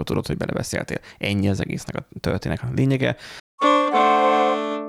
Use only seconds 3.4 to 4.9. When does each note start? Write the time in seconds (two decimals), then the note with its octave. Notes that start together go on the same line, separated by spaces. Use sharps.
3.61 D4 C5 C#6
3.92 A3 D4 C5 F#5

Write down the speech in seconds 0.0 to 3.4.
tudod, hogy belebeszéltél. Ennyi az egésznek a történek a lényege.